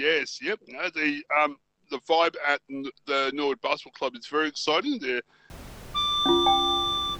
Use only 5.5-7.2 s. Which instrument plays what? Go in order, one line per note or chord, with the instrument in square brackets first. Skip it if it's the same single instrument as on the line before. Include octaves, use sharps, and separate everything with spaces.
[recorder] D6
[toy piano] C#4 F4
G5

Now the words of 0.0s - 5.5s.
Yes. Yep. No, the um the vibe at the Norwood Basketball Club is very exciting. They're